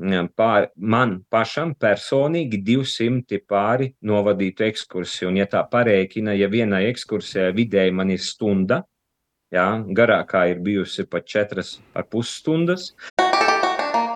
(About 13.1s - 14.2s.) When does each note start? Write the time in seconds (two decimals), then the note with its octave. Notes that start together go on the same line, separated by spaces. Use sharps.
13.19 F#4
13.33 G4
13.41 A4
13.48 G4
13.63 F#4
13.79 D4
13.94 A#3